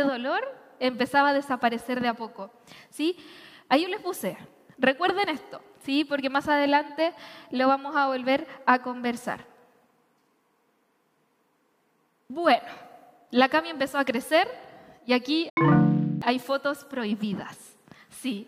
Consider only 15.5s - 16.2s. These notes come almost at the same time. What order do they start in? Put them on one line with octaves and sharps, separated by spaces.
E4 D3 D4 F3 A3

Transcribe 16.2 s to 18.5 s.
hay fotos prohibidas. Sí,